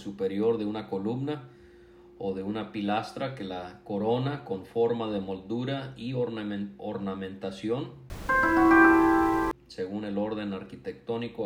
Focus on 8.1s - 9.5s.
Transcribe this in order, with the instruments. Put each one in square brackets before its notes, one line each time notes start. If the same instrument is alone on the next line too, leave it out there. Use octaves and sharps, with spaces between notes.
[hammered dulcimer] C5
E4
F#4
G4
A4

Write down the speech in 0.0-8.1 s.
superior de una columna o de una pilastra que la corona con forma de moldura y ornamentación